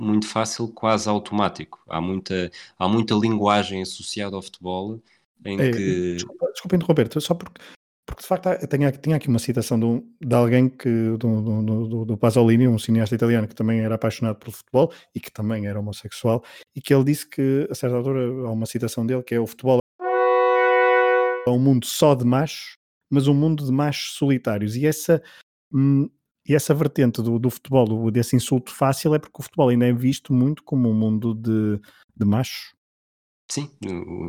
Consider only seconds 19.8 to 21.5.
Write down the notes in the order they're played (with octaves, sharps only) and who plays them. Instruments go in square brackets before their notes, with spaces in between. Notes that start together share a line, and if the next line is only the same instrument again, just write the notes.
[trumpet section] F#4 B4